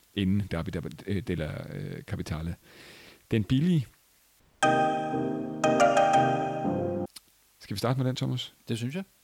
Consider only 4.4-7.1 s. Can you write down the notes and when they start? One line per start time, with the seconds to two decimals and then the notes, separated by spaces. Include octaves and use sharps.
4.63 C3 D#3 A#3 D#5 G5
5.13 C3 D#3 A#3
5.63 C3 D#3 A#3 D#5 G5
5.80 D5 F5
5.97 D#5 G5
6.13 C3 D#3 A#3 D#5 G5
6.64 G2 F3 C4 F4